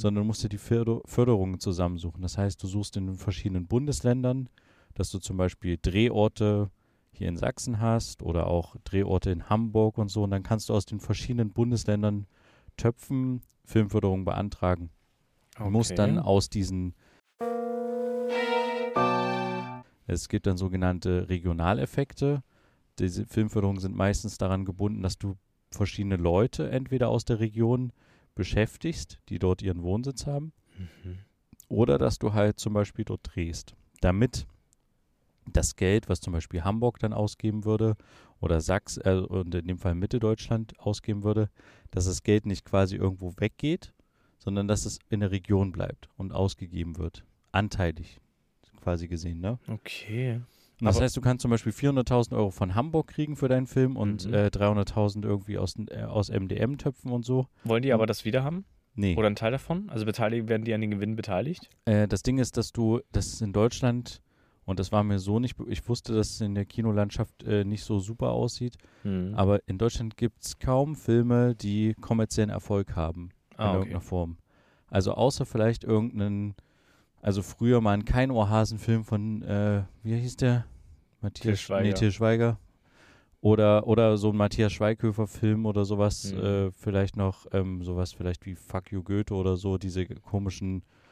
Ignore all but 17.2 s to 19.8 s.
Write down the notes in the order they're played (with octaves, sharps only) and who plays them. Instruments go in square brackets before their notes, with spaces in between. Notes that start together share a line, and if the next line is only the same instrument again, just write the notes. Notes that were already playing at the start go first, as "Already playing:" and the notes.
[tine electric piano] A#3 [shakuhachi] B4
[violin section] B3 A#4 E5
[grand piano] B2 F5 D6 [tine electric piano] F#3 [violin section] G5 A5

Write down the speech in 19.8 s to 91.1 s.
es gibt dann sogenannte Regionaleffekte. Diese Filmförderungen sind meistens daran gebunden, dass du verschiedene Leute entweder aus der Region beschäftigst, die dort ihren Wohnsitz haben, Mhm. oder dass du halt zum Beispiel dort drehst, damit das Geld, was zum Beispiel Hamburg dann ausgeben würde oder Sachs äh, und in dem Fall Mitteldeutschland ausgeben würde, dass das Geld nicht quasi irgendwo weggeht, sondern dass es in der Region bleibt und ausgegeben wird. Anteilig quasi gesehen, ne? Okay. Und das Aber- heißt, du kannst zum Beispiel 400.000 Euro von Hamburg kriegen für deinen Film und Mhm. äh, 300.000 irgendwie aus, äh, aus MDM-Töpfen und so. Wollen die aber das wieder haben? Nee. Oder einen Teil davon? Also beteiligt, werden die an den Gewinn beteiligt? Äh, das Ding ist, dass du, das ist in Deutschland, und das war mir so nicht, ich wusste, dass es in der Kinolandschaft äh, nicht so super aussieht, Mhm. aber in Deutschland gibt es kaum Filme, die kommerziellen Erfolg haben in Ah, okay. irgendeiner Form. Also außer vielleicht irgendeinen, also früher mal ein kein Ohrhasen-Film von, äh, wie hieß der? Matthias Schweiger. Nee, Til Schweiger. Oder, oder so ein Matthias Schweighöfer-Film oder sowas, Mhm. äh, vielleicht noch, ähm, sowas vielleicht wie Fuck You Goethe oder so, diese komischen